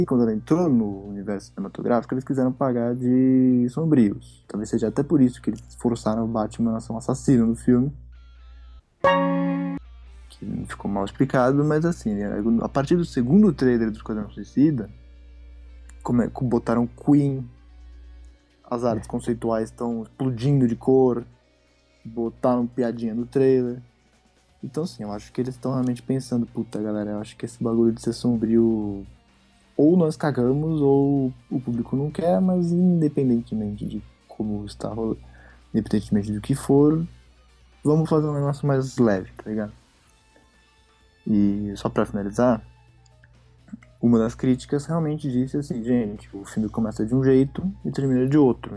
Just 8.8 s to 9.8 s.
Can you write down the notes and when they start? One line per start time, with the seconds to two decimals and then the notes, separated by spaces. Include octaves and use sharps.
9.04 F3 C#4 C#5 A#5